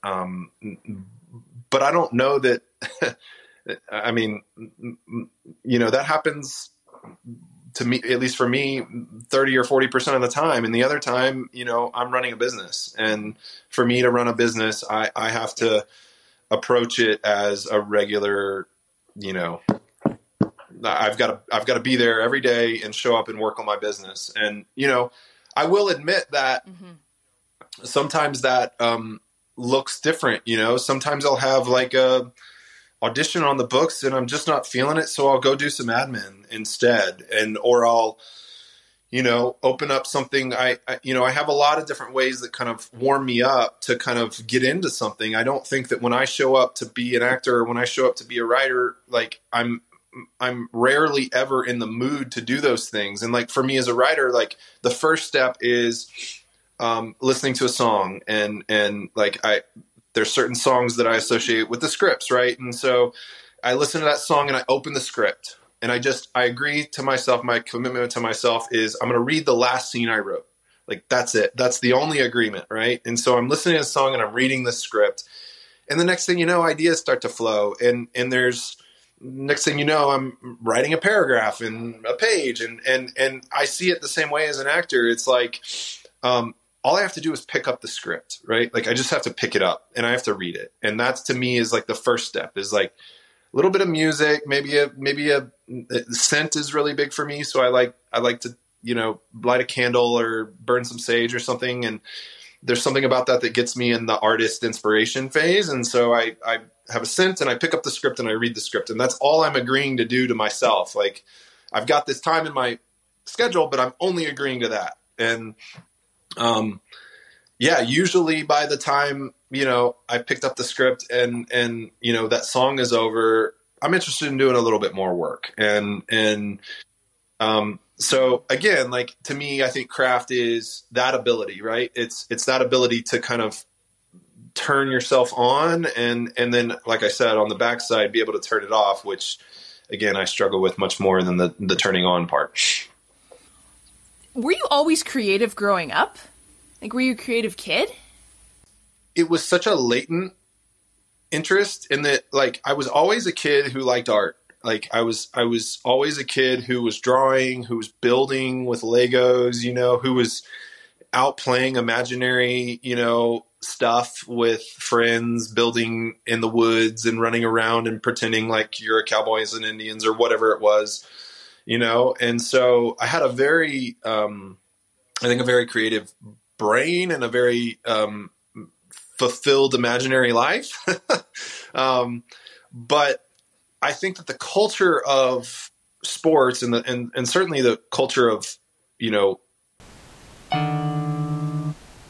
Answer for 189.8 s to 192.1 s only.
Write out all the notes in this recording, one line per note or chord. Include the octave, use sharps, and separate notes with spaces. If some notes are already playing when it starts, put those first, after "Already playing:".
D3 D#3 F#5